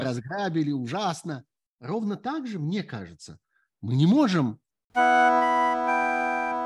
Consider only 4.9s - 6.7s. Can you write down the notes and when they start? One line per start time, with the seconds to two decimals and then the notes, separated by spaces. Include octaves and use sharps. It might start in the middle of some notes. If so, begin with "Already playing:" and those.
4.96 B3 E4 F#5
5.41 B5
5.87 G5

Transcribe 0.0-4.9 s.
разграбили, ужасно. Ровно так же, мне кажется, мы не можем